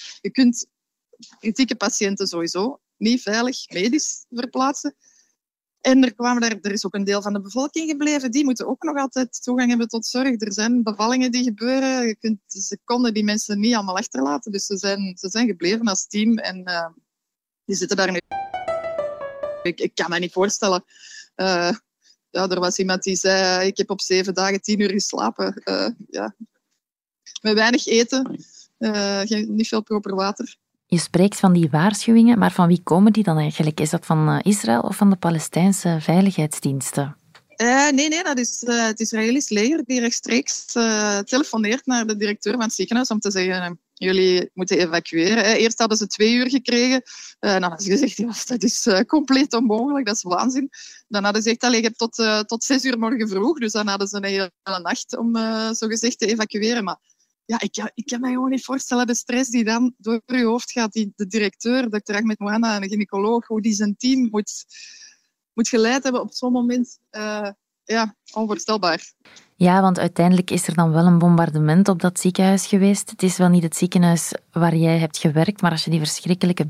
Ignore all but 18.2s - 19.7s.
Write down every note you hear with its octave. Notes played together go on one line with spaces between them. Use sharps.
G5
F#5
E5
E5
D5
C#5
D5